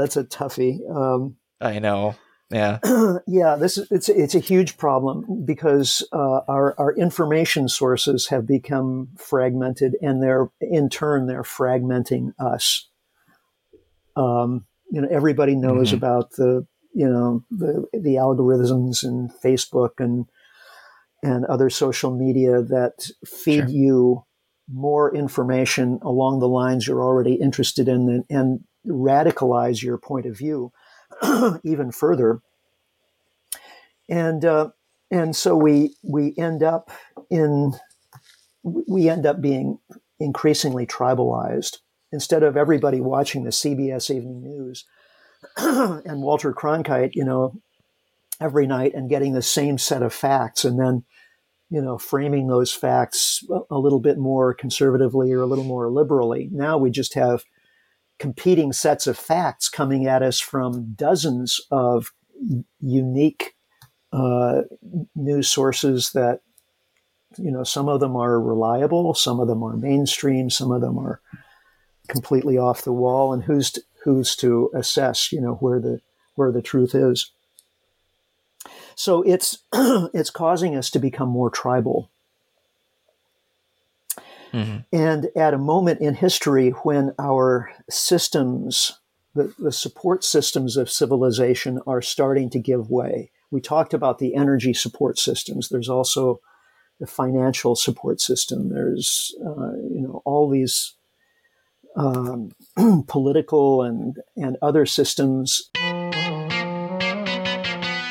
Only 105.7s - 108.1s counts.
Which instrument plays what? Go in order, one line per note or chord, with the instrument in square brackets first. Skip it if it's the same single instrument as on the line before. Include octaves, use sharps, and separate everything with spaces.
[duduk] F3 [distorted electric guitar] B4
[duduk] D#3 [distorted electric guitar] G#4
[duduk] F3
D#3
[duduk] F3 [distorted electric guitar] A#3
[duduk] F#3
[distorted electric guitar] A#3
[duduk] G#3
[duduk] F#3 [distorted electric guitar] B3
[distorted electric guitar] B3
[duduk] F3 [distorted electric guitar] A#3
[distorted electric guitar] B3